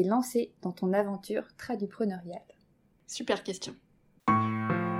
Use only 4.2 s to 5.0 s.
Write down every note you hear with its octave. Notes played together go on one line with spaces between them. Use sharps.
A2 C#6
F3